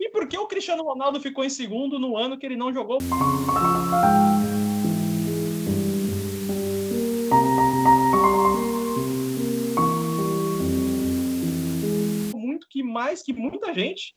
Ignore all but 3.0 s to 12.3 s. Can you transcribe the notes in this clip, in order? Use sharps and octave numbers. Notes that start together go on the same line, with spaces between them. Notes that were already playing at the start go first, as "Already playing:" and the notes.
Already playing: F2
C6
C#3 C#6
C#6
E6
F3 C#6
E6
F5
G#2 G5
G#2
E3
G#3
G2
G2
G3
A#3
C3 A#5
A#5
C3
A#5
G3 C#6
C6
A#5
C6
A#3
C3
A#3
E3 C#6
G3
F2
F2
E3
G#3